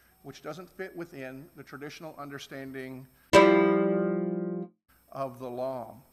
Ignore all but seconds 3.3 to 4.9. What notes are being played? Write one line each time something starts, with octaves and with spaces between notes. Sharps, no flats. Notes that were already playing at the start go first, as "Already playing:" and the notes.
F3 G3 E4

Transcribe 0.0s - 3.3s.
which doesn't fit within the traditional understanding